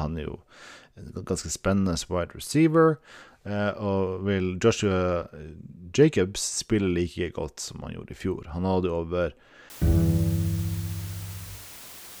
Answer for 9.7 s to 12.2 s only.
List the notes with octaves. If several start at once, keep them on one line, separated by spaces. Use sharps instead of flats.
G1 E2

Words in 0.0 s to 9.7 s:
Han er jo en ganske spennende wide receiver. Uh, og vil Joshua Jacobs spille like godt som han gjorde i fjor? Han hadde over